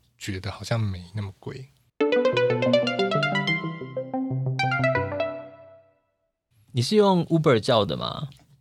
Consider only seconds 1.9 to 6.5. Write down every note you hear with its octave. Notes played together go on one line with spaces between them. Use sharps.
D4 A4
B4
B3
C5
B2 B4
B2 A4
C5
B2
D5
B2 F5
G3 F5
D3 E5
F5
G3 B5
E3 C6
E3
C3
C4
C4
C3
C3
G5
C3
F5
C3 E5
G2 B4
D4
E5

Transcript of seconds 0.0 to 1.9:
觉得好像没那么贵。